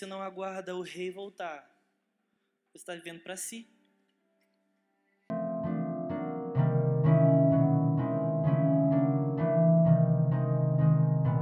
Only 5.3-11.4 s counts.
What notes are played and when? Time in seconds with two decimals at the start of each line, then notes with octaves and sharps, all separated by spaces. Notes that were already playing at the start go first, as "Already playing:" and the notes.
Already playing: F3 A3 C4
5.63 F3 A3 D4
6.09 F#3 A#3 D4
6.55 C3 D#3 G3 A#3
7.04 D#3 G#3 C#4 E4
7.51 B2 F#3 B3
7.97 D#3 G#3 C4 E4
8.44 C#3 F3 A3 C#4 E4
8.91 F#3 A#3 D4
9.37 E3 A3 D4
9.85 C3 D#3 G3
10.31 D#3 G#3 C4 D#4
10.78 D#3 G#3 C4 D#4
11.25 A#2 G3 B3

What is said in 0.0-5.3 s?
não aguarda o rei voltar, você está vivendo para si.